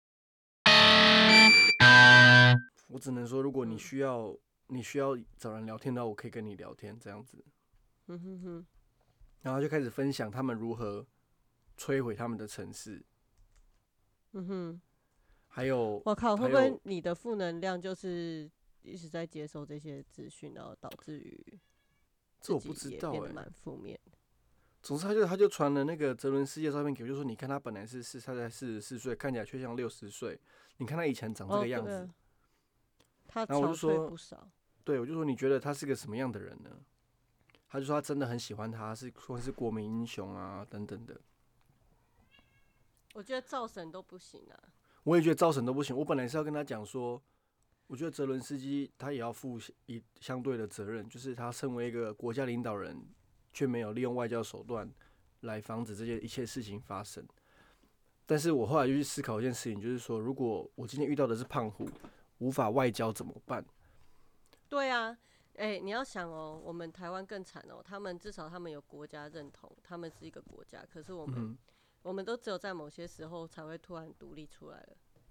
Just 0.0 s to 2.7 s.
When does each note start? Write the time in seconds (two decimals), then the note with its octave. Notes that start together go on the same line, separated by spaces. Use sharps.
0.67 A3 D#5
1.31 D7
1.81 B2 G6